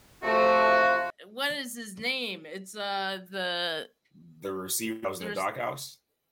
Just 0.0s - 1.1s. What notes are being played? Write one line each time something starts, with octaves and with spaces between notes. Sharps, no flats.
C3 F3 A3 F#4 C5
F4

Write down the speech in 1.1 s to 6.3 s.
what is his name? It's uh the the receiver that was in the doghouse